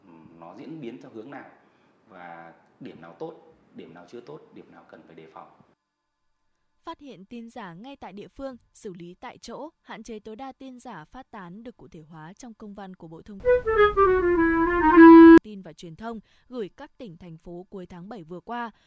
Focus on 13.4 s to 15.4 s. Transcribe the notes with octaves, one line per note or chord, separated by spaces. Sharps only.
B4
A4
G#4
G4
F#4
F4
E4
F4
D#4
F4
E4